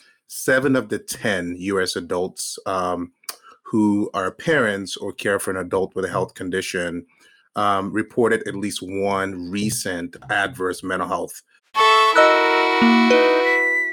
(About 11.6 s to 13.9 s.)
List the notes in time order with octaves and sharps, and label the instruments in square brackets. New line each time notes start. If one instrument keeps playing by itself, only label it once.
[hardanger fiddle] A4 E5 [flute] C#6
[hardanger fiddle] E4 F#4 [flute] A#4 [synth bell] D#5 E6 F#6
[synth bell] A#3
[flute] D#4 [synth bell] B4
[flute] B6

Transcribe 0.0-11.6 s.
seven of the 10 US adults um, who are parents or care for an adult with a health condition um, reported at least one recent adverse mental health,